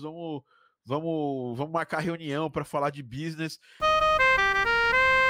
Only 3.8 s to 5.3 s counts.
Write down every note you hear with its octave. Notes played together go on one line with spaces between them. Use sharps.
D#5
D#5
C5
G4
G4
A#4
C5